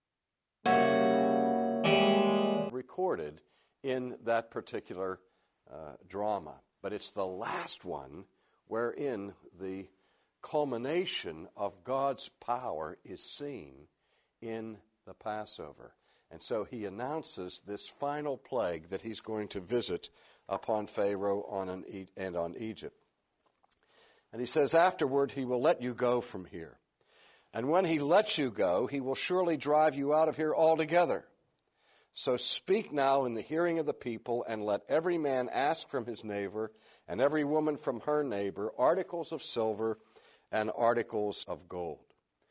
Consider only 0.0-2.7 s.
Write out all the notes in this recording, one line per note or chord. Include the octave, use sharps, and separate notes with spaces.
C#3 G3 A#3 F#4 C#5 E5
E3 G3 G#3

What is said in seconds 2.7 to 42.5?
recorded in that particular uh, drama. But it's the last one wherein the culmination of God's power is seen in the Passover. And so he announces this final plague that he's going to visit upon Pharaoh on an, and on Egypt. And he says, Afterward, he will let you go from here. And when he lets you go, he will surely drive you out of here altogether. So speak now in the hearing of the people, and let every man ask from his neighbor, and every woman from her neighbor, articles of silver and articles of gold.